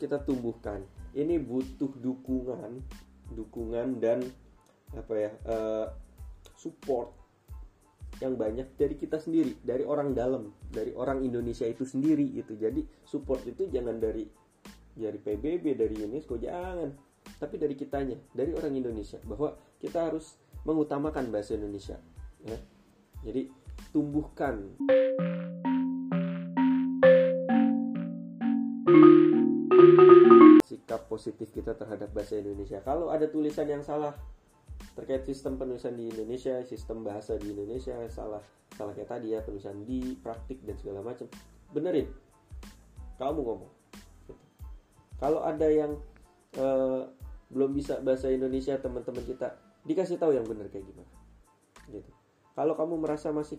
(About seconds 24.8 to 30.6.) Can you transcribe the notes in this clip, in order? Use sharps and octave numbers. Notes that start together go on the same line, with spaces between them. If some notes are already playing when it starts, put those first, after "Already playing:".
Already playing: C#4
C5
F3
C4
F3
C4
F3 C5
A#3 C#4
F3
A#3 C#4
D#3 F4
D#4
F4
A#3 C#4
F#4
D#3 F4
F#4
F4
A#3
C#4 F4
D#4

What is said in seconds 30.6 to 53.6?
sikap positif kita terhadap bahasa Indonesia. Kalau ada tulisan yang salah terkait sistem penulisan di Indonesia, sistem bahasa di Indonesia salah, salah kayak tadi ya penulisan di praktik dan segala macam, benerin. Kamu ngomong kalau ada yang uh, belum bisa bahasa Indonesia teman-teman kita dikasih tahu yang benar kayak gimana gitu kalau kamu merasa masih